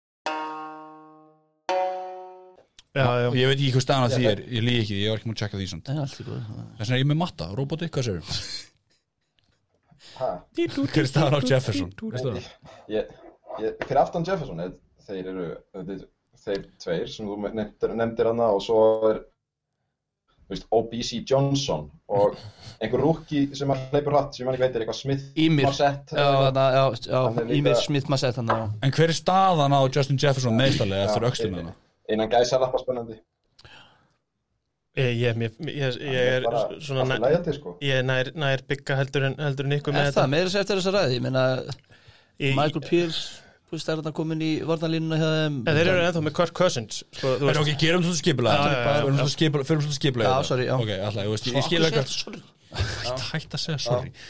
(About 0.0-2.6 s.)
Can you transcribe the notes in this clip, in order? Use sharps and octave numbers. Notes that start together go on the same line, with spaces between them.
D#3
F#3